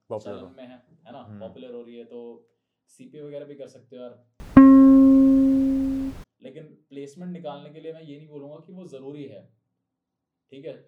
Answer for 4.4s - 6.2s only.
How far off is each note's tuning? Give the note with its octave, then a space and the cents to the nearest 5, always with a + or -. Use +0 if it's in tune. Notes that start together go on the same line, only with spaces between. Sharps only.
C4 +45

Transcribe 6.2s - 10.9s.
लेकिन प्लेसमेंट निकालने के लिए मैं ये नहीं बोलूँगा कि वो ज़रूरी है। ठीक है?